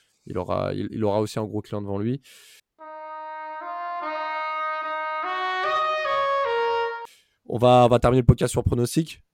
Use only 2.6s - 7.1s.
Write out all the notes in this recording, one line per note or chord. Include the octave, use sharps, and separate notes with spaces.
D#4
F4
D#4
D#4
F#4
D#5
C#5
A#4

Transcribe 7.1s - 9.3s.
On va, terminer le podcast sur pronostic.